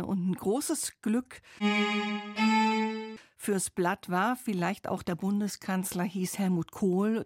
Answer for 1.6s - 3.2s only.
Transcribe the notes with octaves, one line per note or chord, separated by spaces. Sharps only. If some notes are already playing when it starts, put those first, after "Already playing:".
Already playing: G#3 G#4
A3 A4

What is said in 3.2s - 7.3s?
fürs Blatt war, vielleicht auch der Bundeskanzler hieß Helmut Kohl.